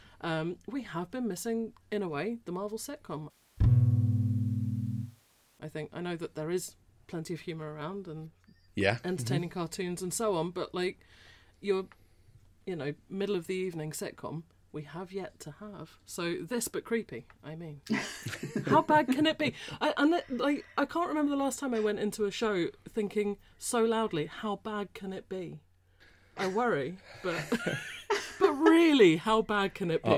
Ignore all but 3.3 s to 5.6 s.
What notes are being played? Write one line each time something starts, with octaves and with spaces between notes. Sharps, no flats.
G#2 B2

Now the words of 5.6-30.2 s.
I think I know that there is plenty of humor around and Yeah. entertaining cartoons and so on, but like your, you know, middle of the evening sitcom, we have yet to have. So this, but creepy. I mean, how bad can it be? I, and it, like, I can't remember the last time I went into a show thinking so loudly, how bad can it be? I worry, but but really, how bad can it be?